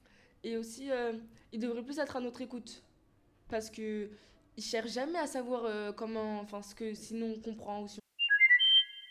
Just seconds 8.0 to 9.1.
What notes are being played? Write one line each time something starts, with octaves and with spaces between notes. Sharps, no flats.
F7
G#6
C7
B6
G7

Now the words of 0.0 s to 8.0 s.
Et aussi, euh, ils devraient plus être à notre écoute. Parce que ils cherchent jamais à savoir euh, comment, enfin, ce que sinon on comprend ou si